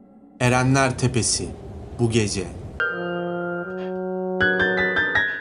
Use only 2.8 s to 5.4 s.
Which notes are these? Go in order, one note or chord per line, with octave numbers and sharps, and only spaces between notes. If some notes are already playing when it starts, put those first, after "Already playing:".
Already playing: F6 G6
F3
F#3
F#6 G#6
G6 A6
A6 B6
G6 A6
G#6 A#6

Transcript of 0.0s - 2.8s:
Erenler Tepesi bu gece.